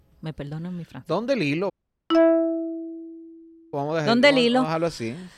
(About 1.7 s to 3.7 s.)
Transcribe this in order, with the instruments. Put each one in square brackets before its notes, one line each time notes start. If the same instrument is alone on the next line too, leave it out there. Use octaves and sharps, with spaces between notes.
[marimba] E4 E5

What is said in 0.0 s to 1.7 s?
Me perdonan mi frase. ¿Dónde el hilo?